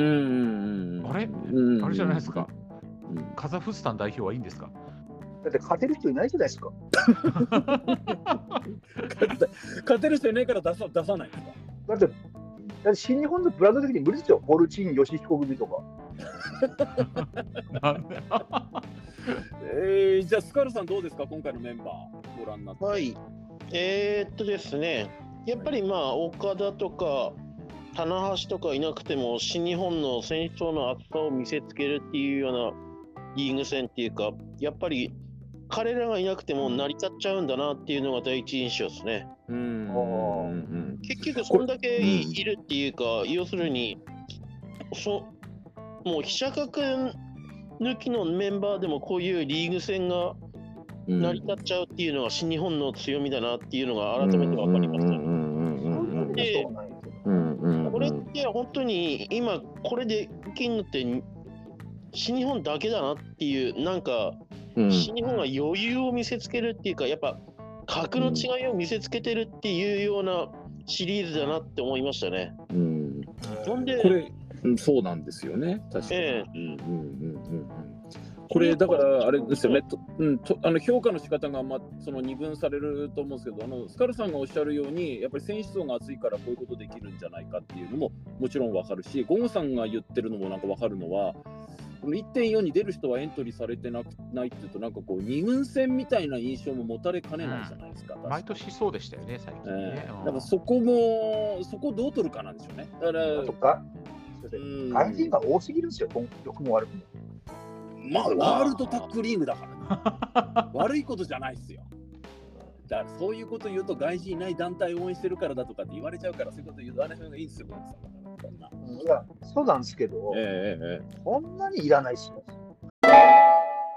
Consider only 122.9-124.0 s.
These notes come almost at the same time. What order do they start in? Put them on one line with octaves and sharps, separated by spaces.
E5 D5 G#5